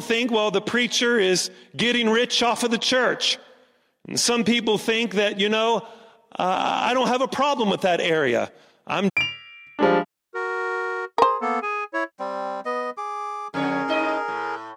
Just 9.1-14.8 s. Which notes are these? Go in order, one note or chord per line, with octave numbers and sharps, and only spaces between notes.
D7 F7
F3 G3 G#3 D4
F#4 A#4
G#4 A#4 C5
A#3 B3 A4
G#4 G#5
E4 C#5
G3 C4
B3 D#5
G#4 D6
F2 D3 G#4 A#4 C#5
A2 D#4 D#5
A2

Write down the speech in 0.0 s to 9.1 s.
think, well, the preacher is getting rich off of the church. And some people think that, you know, I don't have a problem with that area. I'm